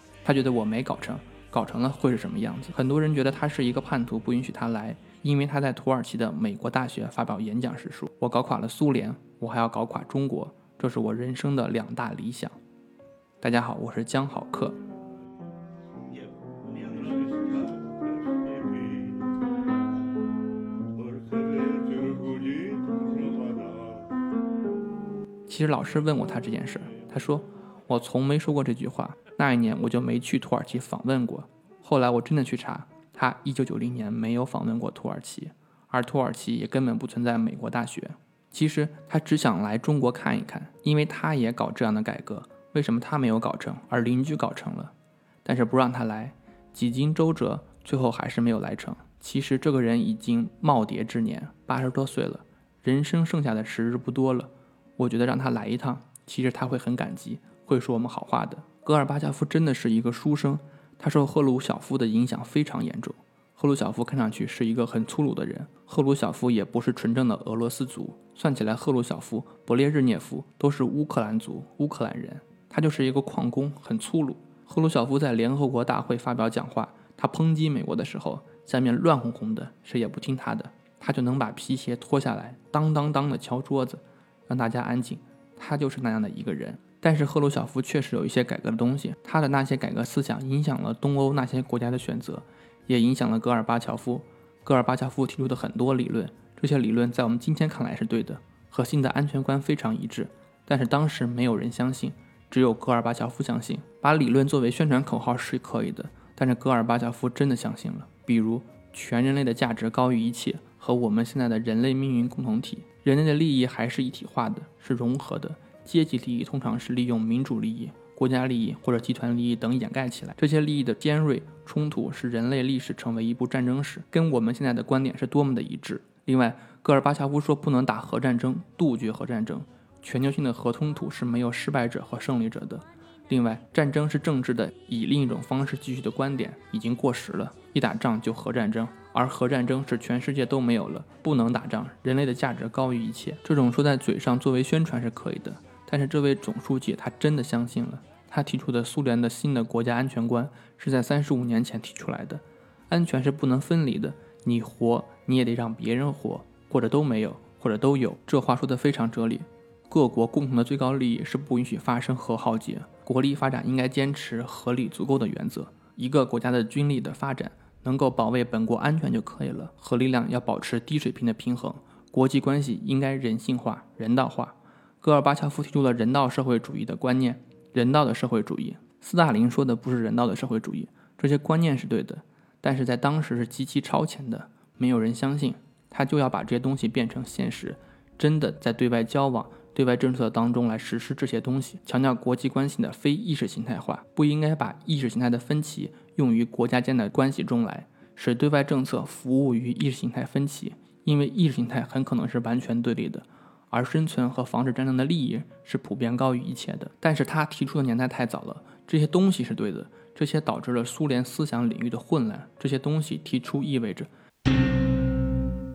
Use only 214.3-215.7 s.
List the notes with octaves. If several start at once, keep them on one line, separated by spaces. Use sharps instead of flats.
B1 C3 C4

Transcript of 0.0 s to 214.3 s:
他觉得我没搞成，搞成了会是什么样子？很多人觉得他是一个叛徒，不允许他来，因为他在土耳其的美国大学发表演讲时说：“我搞垮了苏联，我还要搞垮中国，这是我人生的两大理想。”大家好，我是江好客。其实老师问过他这件事，他说我从没说过这句话。那一年我就没去土耳其访问过。后来我真的去查，他1990年没有访问过土耳其，而土耳其也根本不存在美国大学。其实他只想来中国看一看，因为他也搞这样的改革。为什么他没有搞成，而邻居搞成了？但是不让他来，几经周折，最后还是没有来成。其实这个人已经耄耋之年，八十多岁了，人生剩下的时日不多了。我觉得让他来一趟，其实他会很感激，会说我们好话的。戈尔巴乔夫真的是一个书生，他受赫鲁晓夫的影响非常严重。赫鲁晓夫看上去是一个很粗鲁的人，赫鲁晓夫也不是纯正的俄罗斯族，算起来赫鲁晓夫、勃列日涅夫都是乌克兰族、乌克兰人，他就是一个矿工，很粗鲁。赫鲁晓夫在联合国大会发表讲话，他抨击美国的时候，下面乱哄哄的，谁也不听他的，他就能把皮鞋脱下来，当当当的敲桌子。让大家安静，他就是那样的一个人。但是赫鲁晓夫确实有一些改革的东西，他的那些改革思想影响了东欧那些国家的选择，也影响了戈尔巴乔夫。戈尔巴乔夫提出的很多理论，这些理论在我们今天看来是对的，和新的安全观非常一致。但是当时没有人相信，只有戈尔巴乔夫相信。把理论作为宣传口号是可以的，但是戈尔巴乔夫真的相信了。比如，全人类的价值高于一切，和我们现在的人类命运共同体。人类的利益还是一体化的，是融合的。阶级利益通常是利用民主利益、国家利益或者集团利益等掩盖起来。这些利益的尖锐冲突使人类历史成为一部战争史，跟我们现在的观点是多么的一致。另外，戈尔巴乔夫说不能打核战争，杜绝核战争。全球性的核冲突是没有失败者和胜利者的。另外，战争是政治的以另一种方式继续的观点已经过时了。一打仗就核战争。而核战争是全世界都没有了，不能打仗，人类的价值高于一切。这种说在嘴上作为宣传是可以的，但是这位总书记他真的相信了。他提出的苏联的新的国家安全观是在三十五年前提出来的，安全是不能分离的，你活你也得让别人活，或者都没有，或者都有。这话说的非常哲理。各国共同的最高利益是不允许发生核浩劫，国力发展应该坚持合理足够的原则。一个国家的军力的发展。能够保卫本国安全就可以了。核力量要保持低水平的平衡，国际关系应该人性化、人道化。戈尔巴乔夫提出了人道社会主义的观念，人道的社会主义。斯大林说的不是人道的社会主义，这些观念是对的，但是在当时是极其超前的，没有人相信。他就要把这些东西变成现实，真的在对外交往、对外政策当中来实施这些东西，强调国际关系的非意识形态化，不应该把意识形态的分歧。用于国家间的关系中来，使对外政策服务于意识形态分歧，因为意识形态很可能是完全对立的，而生存和防止战争的利益是普遍高于一切的。但是他提出的年代太早了，这些东西是对的，这些导致了苏联思想领域的混乱。这些东西提出意味着，